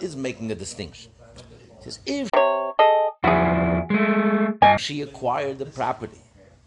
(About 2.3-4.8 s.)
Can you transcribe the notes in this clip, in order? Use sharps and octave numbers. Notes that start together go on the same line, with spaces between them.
C3 C#5
G#4 A4 D#5
E2 F3 E4 F#4 G#4
G#3 A3
G2 D#5 G#5 A5